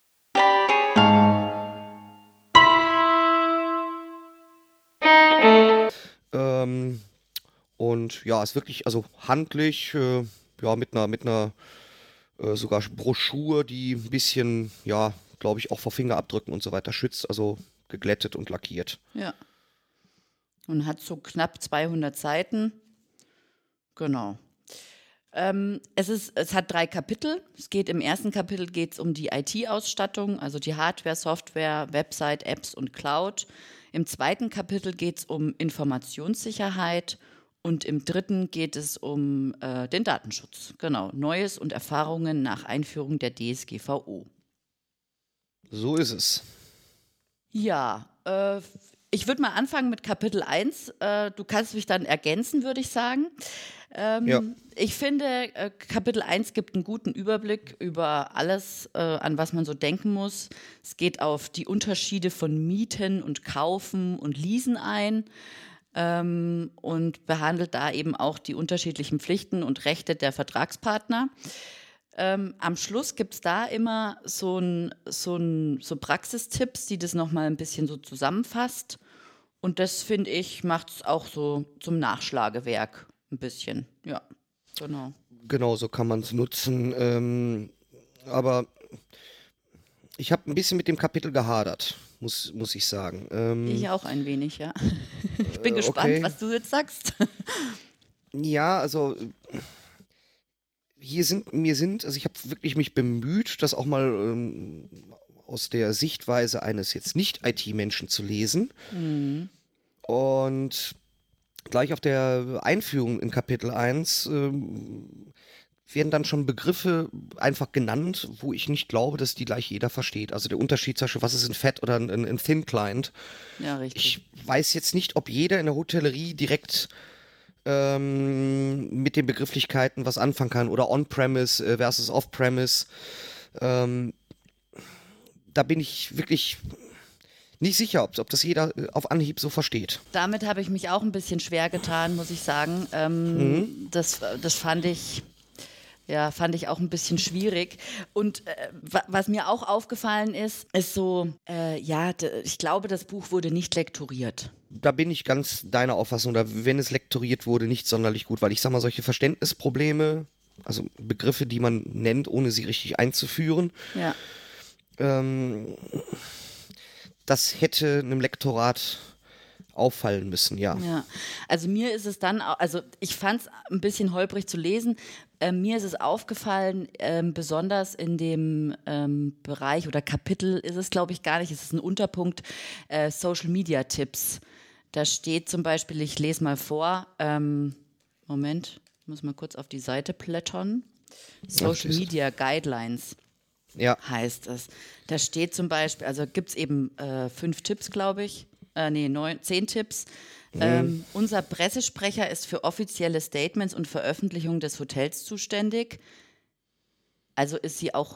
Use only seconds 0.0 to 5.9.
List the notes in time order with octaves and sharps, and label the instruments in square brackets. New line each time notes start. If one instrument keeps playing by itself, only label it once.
[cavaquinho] G4 D5 B5
G#4 C#5
[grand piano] G#2 A5 [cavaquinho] F5 C#6
[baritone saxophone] E4 [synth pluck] B5 [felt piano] C6
[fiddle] D#4
A3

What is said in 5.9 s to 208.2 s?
ja. ähm, und ja, ist wirklich, also handlich, äh, ja, mit einer, mit einer äh, sogar Broschur, die ein bisschen, ja, glaube ich, auch vor Fingerabdrücken und so weiter schützt, also geglättet und lackiert. Ja und hat so knapp 200 Seiten. Genau. Ähm, es, ist, es hat drei Kapitel. Es geht im ersten Kapitel geht es um die IT-Ausstattung, also die Hardware, Software, Website, Apps und Cloud. Im zweiten Kapitel geht es um Informationssicherheit und im dritten geht es um äh, den Datenschutz. Genau, Neues und Erfahrungen nach Einführung der DSGVO. So ist es. Ja, äh, ich würde mal anfangen mit Kapitel 1. Äh, du kannst mich dann ergänzen, würde ich sagen. Ähm, ja. Ich finde, äh, Kapitel 1 gibt einen guten Überblick über alles, äh, an was man so denken muss. Es geht auf die Unterschiede von Mieten und Kaufen und Leasen ein ähm, und behandelt da eben auch die unterschiedlichen Pflichten und Rechte der Vertragspartner. Ähm, am Schluss gibt es da immer so, ein, so, ein, so Praxistipps, die das nochmal ein bisschen so zusammenfasst. Und das finde ich, macht es auch so zum Nachschlagewerk ein bisschen. Ja, genau. Genau, so kann man es nutzen. Ähm, aber ich habe ein bisschen mit dem Kapitel gehadert, muss, muss ich sagen. Ähm, ich auch ein wenig, ja. Ich bin äh, gespannt, okay. was du jetzt sagst. Ja, also hier sind, mir sind, also ich habe wirklich mich bemüht, das auch mal ähm, aus der Sichtweise eines jetzt nicht IT-Menschen zu lesen. Mhm. Und gleich auf der Einführung in Kapitel 1 ähm, werden dann schon Begriffe einfach genannt, wo ich nicht glaube, dass die gleich jeder versteht. Also der Unterschied zwischen was ist ein Fett oder ein, ein Thin Client. Ja, richtig. Ich weiß jetzt nicht, ob jeder in der Hotellerie direkt ähm, mit den Begrifflichkeiten was anfangen kann oder On-Premise äh, versus Off-Premise. Ähm, da bin ich wirklich nicht sicher, ob, ob das jeder äh, auf Anhieb so versteht. Damit habe ich mich auch ein bisschen schwer getan, muss ich sagen. Ähm, mhm. das, das fand ich. Ja, fand ich auch ein bisschen schwierig. Und äh, was mir auch aufgefallen ist, ist so, äh, ja, ich glaube, das Buch wurde nicht lektoriert. Da bin ich ganz deiner Auffassung, oder wenn es lektoriert wurde, nicht sonderlich gut, weil ich sag mal, solche Verständnisprobleme, also Begriffe, die man nennt, ohne sie richtig einzuführen, ja. ähm, das hätte einem Lektorat auffallen müssen, ja. Ja, also mir ist es dann, also ich fand es ein bisschen holprig zu lesen. Äh, mir ist es aufgefallen, ähm, besonders in dem ähm, Bereich oder Kapitel ist es, glaube ich, gar nicht, es ist ein Unterpunkt, äh, Social Media Tipps. Da steht zum Beispiel, ich lese mal vor, ähm, Moment, ich muss mal kurz auf die Seite plättern. Social Media Guidelines ja. heißt es. Da steht zum Beispiel, also gibt es eben äh, fünf Tipps, glaube ich. Äh, nee, neun, zehn Tipps. Ähm, unser Pressesprecher ist für offizielle Statements und Veröffentlichungen des Hotels zuständig. Also ist sie auch